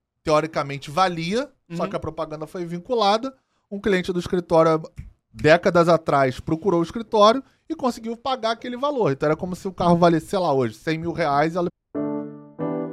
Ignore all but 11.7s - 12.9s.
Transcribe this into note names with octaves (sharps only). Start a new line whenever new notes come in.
D3 A3 D4
E3 B3 D4 G4